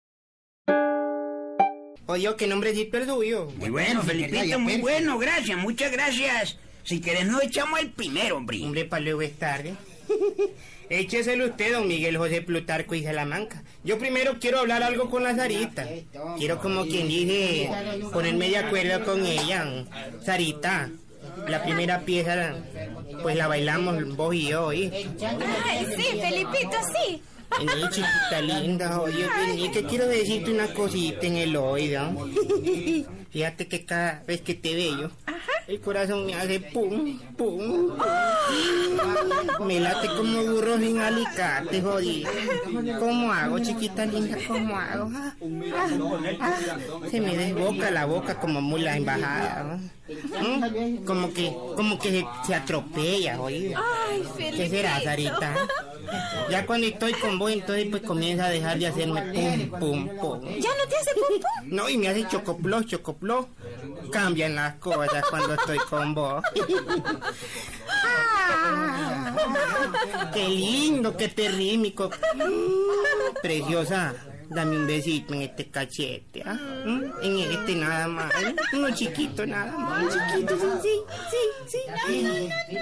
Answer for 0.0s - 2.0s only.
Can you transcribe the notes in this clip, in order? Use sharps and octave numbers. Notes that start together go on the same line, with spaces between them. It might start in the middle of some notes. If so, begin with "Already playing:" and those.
D4 G#4
G5